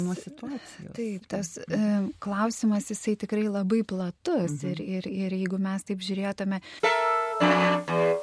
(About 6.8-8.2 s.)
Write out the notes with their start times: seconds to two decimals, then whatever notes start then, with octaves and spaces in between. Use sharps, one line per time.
6.83 A4 A#4 E5
7.40 F2 D4
7.88 E2